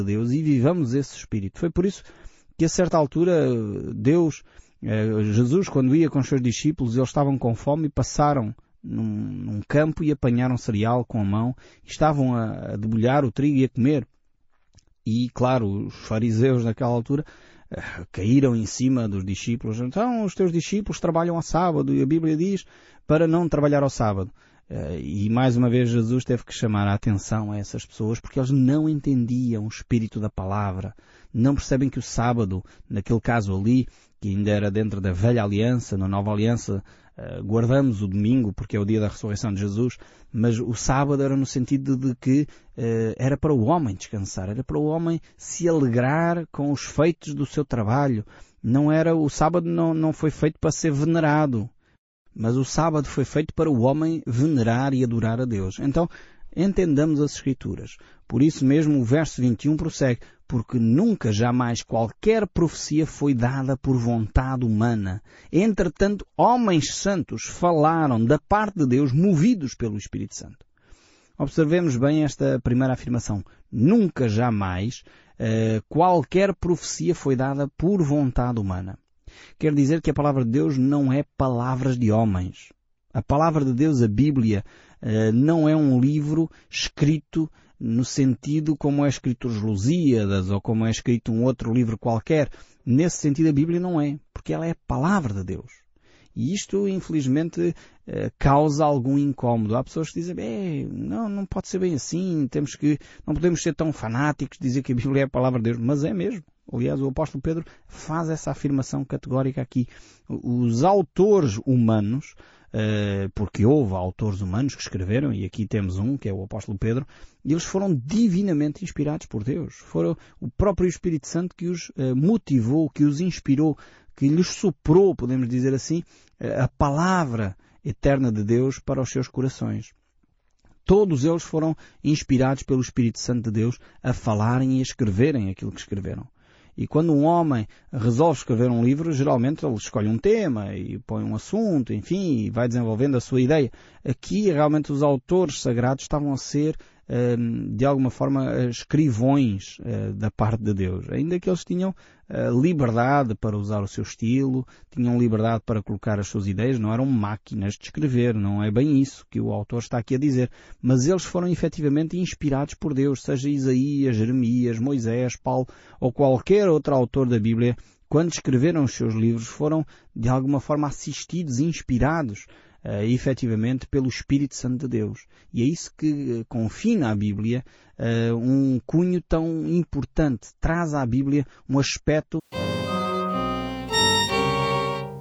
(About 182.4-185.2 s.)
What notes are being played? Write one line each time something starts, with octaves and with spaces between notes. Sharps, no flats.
E2 G2 A#2 C5
F#3 D#5
B1 C4
G1 D#2 A4 A#5 A#6
C2 F#2 C#3 G4 A#4 C#5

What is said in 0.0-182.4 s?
Deus e vivamos esse Espírito. Foi por isso que a certa altura Deus, Jesus, quando ia com os seus discípulos, eles estavam com fome e passaram num, num campo e apanharam cereal com a mão, estavam a, a debulhar o trigo e a comer. E, claro, os fariseus naquela altura uh, caíram em cima dos discípulos. Então, os teus discípulos trabalham ao sábado e a Bíblia diz para não trabalhar ao sábado. Uh, e mais uma vez Jesus teve que chamar a atenção a essas pessoas porque eles não entendiam o espírito da palavra. Não percebem que o sábado, naquele caso ali, que ainda era dentro da velha aliança, na nova aliança, uh, guardamos o domingo porque é o dia da ressurreição de Jesus, mas o sábado era no sentido de que uh, era para o homem descansar, era para o homem se alegrar com os feitos do seu trabalho. Não era, o sábado não, não foi feito para ser venerado. Mas o sábado foi feito para o homem venerar e adorar a Deus. Então, entendamos as Escrituras. Por isso mesmo o verso 21 prossegue, porque nunca jamais qualquer profecia foi dada por vontade humana. Entretanto, homens santos falaram da parte de Deus movidos pelo Espírito Santo. Observemos bem esta primeira afirmação. Nunca jamais uh, qualquer profecia foi dada por vontade humana. Quer dizer que a palavra de Deus não é palavras de homens. A palavra de Deus, a Bíblia, uh, não é um livro escrito no sentido como é escrito os Lusíadas ou como é escrito um outro livro qualquer. Nesse sentido a Bíblia não é, porque ela é a palavra de Deus. E isto, infelizmente, eh, causa algum incómodo. Há pessoas que dizem, é, não, não pode ser bem assim, temos que, não podemos ser tão fanáticos, dizer que a Bíblia é a palavra de Deus, mas é mesmo. Aliás, o apóstolo Pedro faz essa afirmação categórica aqui. Os autores humanos, eh, porque houve autores humanos que escreveram, e aqui temos um, que é o apóstolo Pedro, eles foram divinamente inspirados por Deus. Foram o próprio Espírito Santo que os eh, motivou, que os inspirou que lhes soprou, podemos dizer assim, a palavra eterna de Deus para os seus corações. Todos eles foram inspirados pelo Espírito Santo de Deus a falarem e a escreverem aquilo que escreveram. E quando um homem resolve escrever um livro, geralmente ele escolhe um tema e põe um assunto, enfim, e vai desenvolvendo a sua ideia. Aqui realmente os autores sagrados estavam a ser de alguma forma escrivões eh, da parte de Deus. Ainda que eles tinham eh, liberdade para usar o seu estilo, tinham liberdade para colocar as suas ideias, não eram máquinas de escrever, não é bem isso que o autor está aqui a dizer. Mas eles foram efetivamente inspirados por Deus, seja Isaías, Jeremias, Moisés, Paulo ou qualquer outro autor da Bíblia, quando escreveram os seus livros, foram de alguma forma assistidos, inspirados uh, efetivamente pelo Espírito Santo de Deus. E é isso que eh, confina a Bíblia uh, um cunho tão importante, traz à Bíblia um aspecto